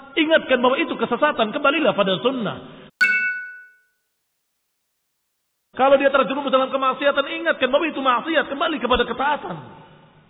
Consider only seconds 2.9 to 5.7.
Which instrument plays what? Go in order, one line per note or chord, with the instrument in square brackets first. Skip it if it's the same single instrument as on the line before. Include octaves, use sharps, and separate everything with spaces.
[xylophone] F#6 G6 C#7 E7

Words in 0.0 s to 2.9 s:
ingatkan bahwa itu kesesatan, kembalilah pada sunnah.